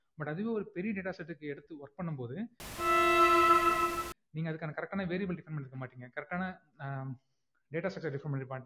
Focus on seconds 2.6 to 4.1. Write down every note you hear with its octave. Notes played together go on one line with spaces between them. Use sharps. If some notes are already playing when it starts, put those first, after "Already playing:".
F4 E5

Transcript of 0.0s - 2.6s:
பட் அதுவே ஒரு பெரிய டேட்டா செட்டுக்கு எடுத்து ஒர்க் பண்ணும்போது